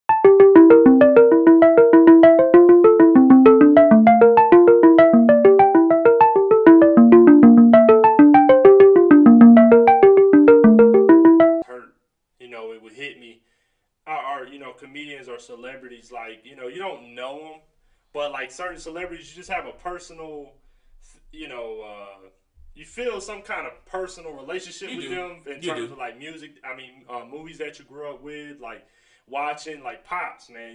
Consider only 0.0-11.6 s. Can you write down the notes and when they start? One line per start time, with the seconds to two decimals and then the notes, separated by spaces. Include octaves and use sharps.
0.09 A5
0.25 G4
0.40 G4
0.56 E4
0.70 A#4
0.86 C4
1.01 D5
1.17 A#4
1.32 E4
1.47 E4
1.62 E5
1.78 A#4
1.93 E4
2.07 E4
2.23 E5
2.39 C5
2.54 F4
2.69 F4
2.84 A4
3.00 E4
3.15 C4
3.30 C4
3.46 A4
3.61 D4
3.77 E5
3.91 A3
4.07 F5
4.21 A#4
4.37 A5
4.52 F4
4.68 A#4
4.83 E4
4.99 E5
5.13 A#3
5.29 D5
5.45 G4
5.59 G5
5.75 E4
5.91 E5
6.05 A#4
6.21 A5
6.36 G4
6.51 A4
6.67 E4
6.82 D5
6.97 A#3
7.12 F4
7.27 D4
7.43 A#3
7.58 A#3
7.73 E5
7.89 A4
8.04 A5
8.19 D4
8.34 G5
8.49 C5
8.65 G4
8.80 G4
8.96 F4
9.11 D4
9.26 A#3
9.41 A#3
9.57 E5
9.72 A#4
9.88 G5
10.03 G4
10.17 G4
10.33 D4
10.48 A#4
10.64 A3
10.79 A#4
10.94 G4
11.09 E4
11.25 E4
11.40 E5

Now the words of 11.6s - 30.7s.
hurt. You know, it would hit me. Or, or you know, comedians or celebrities, like you know, you don't know them, but like certain celebrities, you just have a personal, you know. uh you feel some kind of personal relationship You with do. them in You terms do. of like music. I mean, uh, movies that you grew up with, like watching, like Pops. Man,